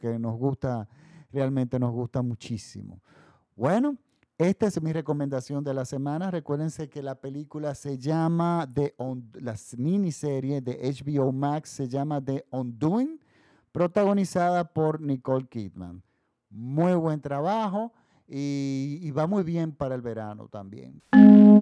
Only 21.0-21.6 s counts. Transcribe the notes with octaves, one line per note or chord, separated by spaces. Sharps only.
G#3 C4